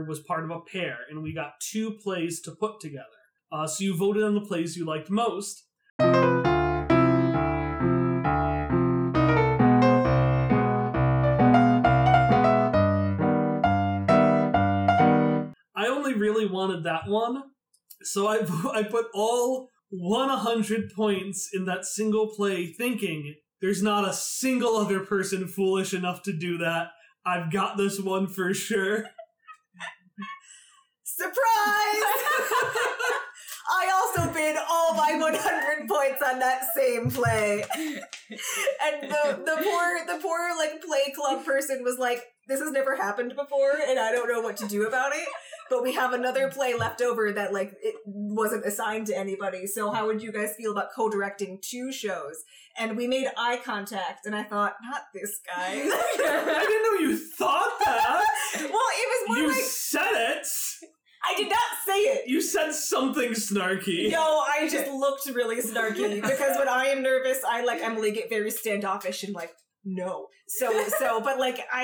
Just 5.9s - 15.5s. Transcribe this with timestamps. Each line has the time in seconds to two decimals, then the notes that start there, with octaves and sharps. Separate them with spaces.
5.99 C3 F3 D#5
6.14 C5
6.23 B4
6.44 D2 F4
6.90 C3 F3 E4
7.34 D2
7.80 C3 F3
8.24 D2
8.70 C3 F3
9.14 C2 D#4
9.28 A#4
9.37 A4
9.59 B2 G#3 B3
9.82 C5
10.05 C2
10.50 B2 G#3 B3
10.94 C2
11.23 D5
11.39 B2 G#3 B3
11.54 F5
11.84 C2 F5
12.06 F#5
12.14 F5
12.29 B2 G#3 B3
12.44 E5
12.73 G2 D#5
13.18 D#3 G3 B3
13.64 G2 F5
14.08 D#3 G3 B3 E5
14.54 G2 F5
14.88 F5
14.98 D#3 G3 B3 F#5